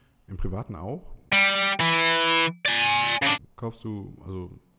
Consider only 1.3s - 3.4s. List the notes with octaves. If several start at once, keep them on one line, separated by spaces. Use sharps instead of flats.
G3
E3
D5 G#5
C#3 D4